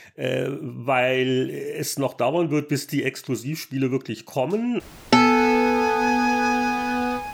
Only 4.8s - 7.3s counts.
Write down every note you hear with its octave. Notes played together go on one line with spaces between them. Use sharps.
B3 A4 G#5